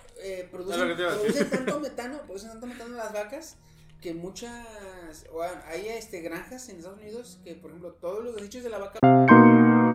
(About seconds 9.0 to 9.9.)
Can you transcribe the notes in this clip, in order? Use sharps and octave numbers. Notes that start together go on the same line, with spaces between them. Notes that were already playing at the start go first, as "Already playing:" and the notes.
C3 F5
B2 A#3 D#4 C6 G6 C#7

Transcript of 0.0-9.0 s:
eh, producen, producen tanto metano, producen tanto metano las vacas que muchas, hay este granjas en Estados Unidos que por ejemplo todos los desechos de la vaca